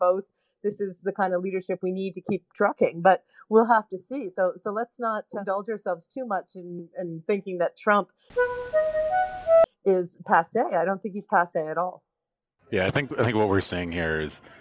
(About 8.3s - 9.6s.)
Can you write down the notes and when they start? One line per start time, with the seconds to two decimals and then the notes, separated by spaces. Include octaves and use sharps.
8.36 B4
8.73 D#5
8.93 D#5
9.10 F#5
9.47 E5